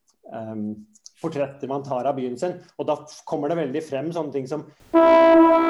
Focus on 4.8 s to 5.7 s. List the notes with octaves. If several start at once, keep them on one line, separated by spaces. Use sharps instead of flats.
E4
E4